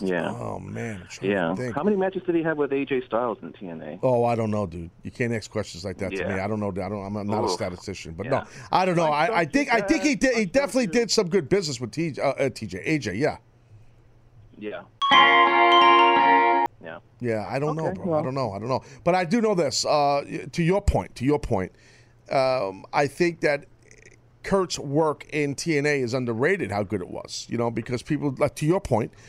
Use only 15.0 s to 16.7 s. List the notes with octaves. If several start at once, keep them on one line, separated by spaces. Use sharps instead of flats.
C#6
C#4 F4 A#4 C6
C#4 F4 A#4
C6
C#4 F4 A#4 A#5
A#5
C#4 F4 A#4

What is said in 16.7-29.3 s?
Yeah. Yeah, I don't know, Okay, bro. I don't know. I don't know. But I do know this. Uh, to your point, to your point, um, I think that Kurt's work in TNA is underrated. How good it was, you know, because people, like to your point,